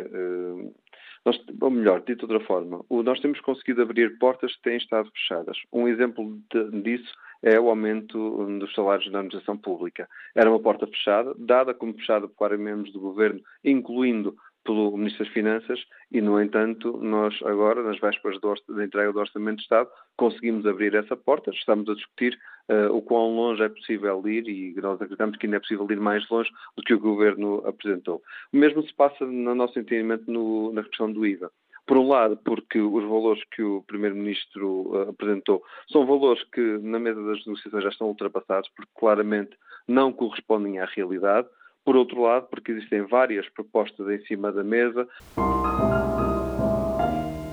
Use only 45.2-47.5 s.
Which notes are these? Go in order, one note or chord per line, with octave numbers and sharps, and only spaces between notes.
C2 C6
D#6
C3 G#3
F6
C2 D#6
C3 G#3
D#2 F5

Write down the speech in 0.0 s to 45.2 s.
Uh, nós, ou melhor, dito de outra forma, o, nós temos conseguido abrir portas que têm estado fechadas. Um exemplo de, disso é o aumento dos salários da administração pública. Era uma porta fechada, dada como fechada por vários membros do Governo, incluindo pelo Ministro das Finanças e, no entanto, nós agora, nas vésperas da entrega do Orçamento de Estado, conseguimos abrir essa porta. Estamos a discutir uh, o quão longe é possível ir e nós acreditamos que ainda é possível ir mais longe do que o Governo apresentou. O mesmo se passa, no nosso entendimento, no, na questão do IVA. Por um lado, porque os valores que o Primeiro-Ministro uh, apresentou são valores que, na mesa das negociações, já estão ultrapassados, porque claramente não correspondem à realidade. Por outro lado, porque existem várias propostas em cima da mesa